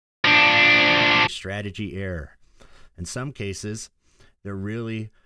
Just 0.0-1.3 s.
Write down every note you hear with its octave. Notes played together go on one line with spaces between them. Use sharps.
F3 D4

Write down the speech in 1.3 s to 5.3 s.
strategy error. In some cases, there really